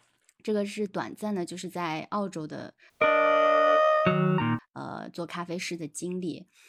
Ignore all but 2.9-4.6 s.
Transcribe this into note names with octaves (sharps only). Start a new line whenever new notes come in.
D4 A#4 D#5
D#3 F#3
A#2 D#3 A#5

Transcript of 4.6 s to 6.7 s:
呃做咖啡师的经历。